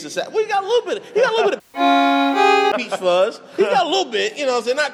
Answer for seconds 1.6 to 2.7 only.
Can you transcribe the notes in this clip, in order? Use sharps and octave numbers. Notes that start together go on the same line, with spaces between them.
C#4 F4
G4 G#4